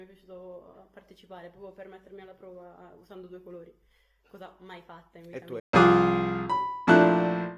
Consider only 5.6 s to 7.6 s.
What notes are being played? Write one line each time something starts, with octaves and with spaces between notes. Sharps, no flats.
C2 F3 F4 G#4 D6 F#6
B5
A#1 F3 A3 D4 E4 F#6